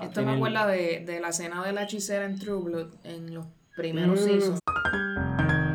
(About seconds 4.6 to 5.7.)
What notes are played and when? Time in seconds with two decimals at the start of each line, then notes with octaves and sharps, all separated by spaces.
4.68 D#6
4.76 F6
4.85 G6
4.93 G3 G#6
5.16 F1
5.39 D#3 G6
5.49 G#6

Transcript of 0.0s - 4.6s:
Esto me acuerda de, de la escena de la hechicera en True Blood en los primeros Mm, seasons.